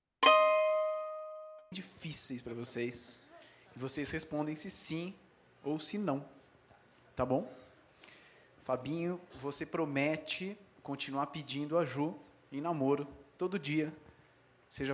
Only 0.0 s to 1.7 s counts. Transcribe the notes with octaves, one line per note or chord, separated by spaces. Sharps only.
D#5 C6